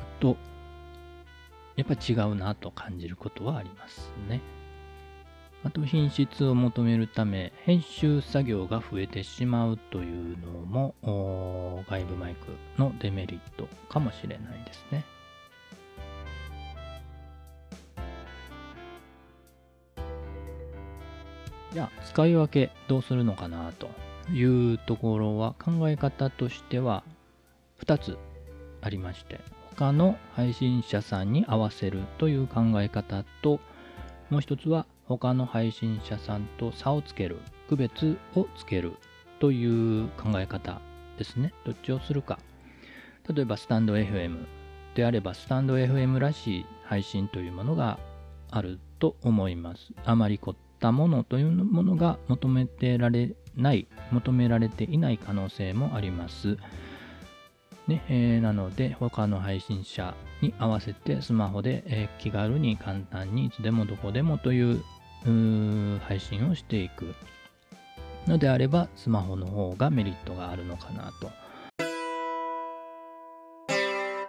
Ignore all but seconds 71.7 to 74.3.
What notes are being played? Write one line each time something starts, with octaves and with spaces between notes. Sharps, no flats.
E4 B4
G3 C4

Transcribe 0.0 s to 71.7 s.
と、やっぱ違うなと感じることはありますね。あと品質を求めるため編集作業が増えてしまうというのも外部マイクのデメリットかもしれないですね。じゃあ使い分けどうするのかなというところは考え方としては 2つ ありまして他の配信者さんに合わせるという考え方ともう一つは他の配信者さんと差をつける区別をつけるという考え方ですね。どっちをするか。例えばスタンド FM であればスタンド FM らしい配信というものが あると思います。あまり凝ったものというものが求めてられない求められていない可能性もあります。ねえー、なので他の配信者に合わせてスマホで、えー、気軽に簡単にいつでもどこでもという配信をしていく。のであればスマホの方がメリットがあるのかなと。